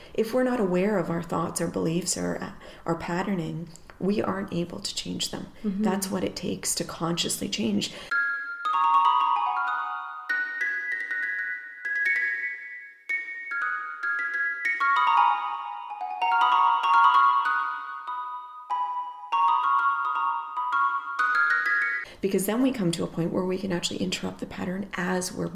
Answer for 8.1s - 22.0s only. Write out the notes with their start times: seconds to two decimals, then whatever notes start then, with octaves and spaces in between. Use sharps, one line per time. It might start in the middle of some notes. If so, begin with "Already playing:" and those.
8.11 F6 G#6
8.65 D#6
8.73 A#5 C#6
8.84 A#5 C#6
8.94 A#5 C#6
9.05 B5 D#6
9.20 A#5 C#6
9.36 G#5 B5
9.46 F#5
9.57 C#6 F6
9.67 D#6 F#6
10.29 F#6 A#6
10.61 G#6 B6
10.92 A#6
11.00 B6
11.11 F#6 A#6
11.23 G#6 B6
11.39 F#6 A#6
11.85 G#6 B6
11.96 G#6 B6
12.05 A#6 C#7
12.16 G#6 B6
13.09 A#6 C#7
13.51 F6 G#6
13.62 D#6 F#6
14.03 F6 G#6
14.19 G#6 B6
14.34 G#6 B6
14.65 A#6 C#7
14.80 C#6 F6
14.96 B5 D#6
15.07 A#5 C#6
15.17 G#5 B5
15.90 G#5
16.01 F#5
16.10 G#5
16.22 F#5 A#5
16.32 C#6 F6
16.41 B5 D#6
16.52 A#5 C#6
16.83 A#5 C#6
16.94 C#6 F6
17.04 B5 D#6
17.14 C#6 F6
17.45 D#6 F#6
18.07 B5 D#6
18.70 G#5 B5
19.32 A#5 C#6
19.48 B5 D#6
19.63 C#6 F6
19.79 C#6 F6
20.05 B5 D#6
20.15 A#5 C#6
20.57 B5 D#6
20.72 C#6 F6
21.19 D#6 F#6
21.35 F6 G#6
21.50 F#6 A#6
21.66 G#6 B6
21.82 A#6 C#7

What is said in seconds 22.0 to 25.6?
Because then we come to a point where we can actually interrupt the pattern as we're right.